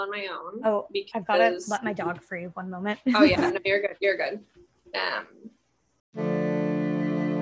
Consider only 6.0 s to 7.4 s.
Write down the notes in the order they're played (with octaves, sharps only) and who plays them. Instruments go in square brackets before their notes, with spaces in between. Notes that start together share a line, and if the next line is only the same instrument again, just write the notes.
[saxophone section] D3 F3 A3 D4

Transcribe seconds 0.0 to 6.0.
on my own. Oh, because I've got to let my dog free one moment. Oh yeah, no, you're good. You're good. Um